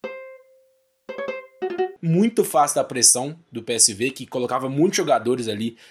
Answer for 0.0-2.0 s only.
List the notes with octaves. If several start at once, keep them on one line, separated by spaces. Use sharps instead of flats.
C5
C5
C#5
C5
F#4
F4
F#4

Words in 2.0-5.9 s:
muito fácil da pressão do PSV, que colocava muitos jogadores ali